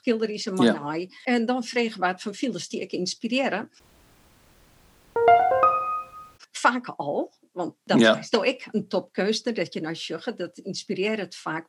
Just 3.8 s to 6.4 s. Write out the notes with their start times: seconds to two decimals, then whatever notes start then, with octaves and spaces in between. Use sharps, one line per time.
5.16 A#4
5.28 F5
5.39 F#5
5.51 C5
5.63 D#6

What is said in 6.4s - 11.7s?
Vaak al, want dat ja. is toch ik een topkeuze, dat je naar sjuggen, dat inspireert het vaak.